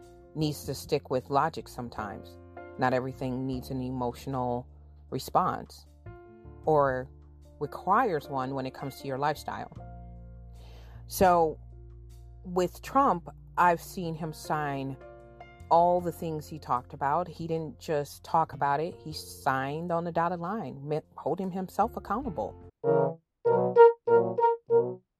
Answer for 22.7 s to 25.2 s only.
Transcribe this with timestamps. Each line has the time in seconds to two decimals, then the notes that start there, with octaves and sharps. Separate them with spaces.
22.85 C#3 E3 A#4
23.46 B2 F#3 A#4
23.77 A#4
24.08 A#2 F#3 A#4
24.39 A#4
24.70 B2 F#3 A#4